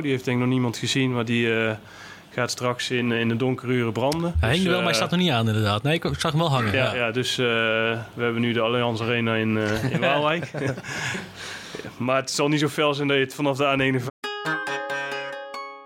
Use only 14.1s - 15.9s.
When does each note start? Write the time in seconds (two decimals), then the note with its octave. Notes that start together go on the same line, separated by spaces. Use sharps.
14.24 G#4
14.45 D#3 C5
14.67 C#3 G#4
14.90 C#3 C5
15.12 G#4
15.32 G#4
15.54 C#6